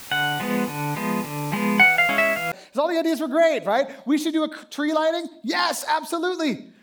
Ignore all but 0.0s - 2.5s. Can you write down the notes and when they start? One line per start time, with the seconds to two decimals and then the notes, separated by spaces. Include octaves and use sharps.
0.11 D3 F#5
0.40 F3 G#3 B3
0.68 D3
0.96 F3 G#3 B3
1.24 D3
1.52 F3 G#3 B3
1.80 E3 F#5
1.98 F5
2.09 G#3 C#4 E4
2.18 E5
2.36 E3 F5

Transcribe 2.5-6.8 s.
Because all the ideas were great, right? We should do a tree lighting? Yes, absolutely.